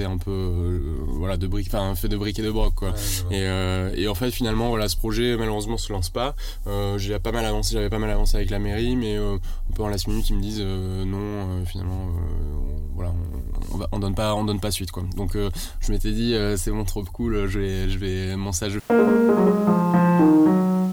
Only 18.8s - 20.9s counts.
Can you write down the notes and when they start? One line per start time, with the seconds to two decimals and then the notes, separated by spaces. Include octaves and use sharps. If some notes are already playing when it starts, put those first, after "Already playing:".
18.90 A#3
18.99 G#3
19.07 A#3
19.29 G#3
19.37 F#3
19.47 G#3
19.67 F3
19.94 F3
20.19 D#3
20.46 F#3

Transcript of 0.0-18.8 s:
un peu voilà de briques, enfin fait de briques et de broc quoi. et, et en fait, finalement, voilà, ce projet malheureusement se lance pas. j'ai pas mal avancé, j'avais pas mal avancé avec la mairie, mais on peut en la qui me disent euh, non, euh, finalement, euh, voilà, on, on, donne pas, on donne pas suite quoi. Donc je m'étais dit c'est bon trop cool, je vais, je vais mon stage de